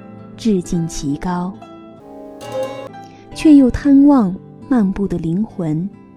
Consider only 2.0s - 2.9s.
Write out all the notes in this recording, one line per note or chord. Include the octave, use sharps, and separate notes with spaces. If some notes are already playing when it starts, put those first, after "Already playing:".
Already playing: D#2 D#3 G#3 C#4
A#2 G#3 C#4 C#5
C5
C#5